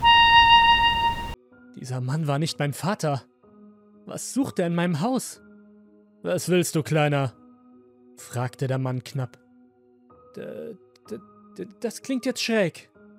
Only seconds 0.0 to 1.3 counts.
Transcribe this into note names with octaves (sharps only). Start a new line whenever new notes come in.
A#5